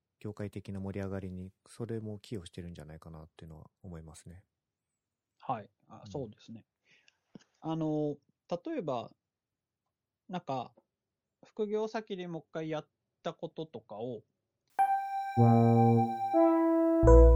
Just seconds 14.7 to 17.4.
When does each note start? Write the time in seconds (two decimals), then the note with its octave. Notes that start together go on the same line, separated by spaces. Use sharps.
14.79 G5
15.37 A#2
16.33 E4
17.03 A#1 B4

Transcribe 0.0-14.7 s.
業界的な盛り上がりに、それも寄与してるんじゃないかなっていうのは思いますね。はい。あうんそうですね。あの、例えば、なんか、副業先でもう一回やったこととかを、